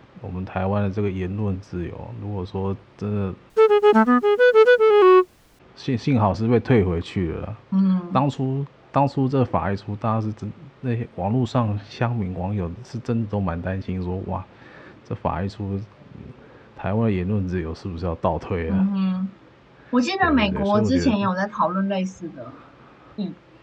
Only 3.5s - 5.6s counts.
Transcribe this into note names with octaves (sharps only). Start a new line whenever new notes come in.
A4
G#4
G#4
A3
B3
G#4
B4
A4
B4
A4
G#4
F#4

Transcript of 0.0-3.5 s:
我们台湾的这个言论自由，如果说真的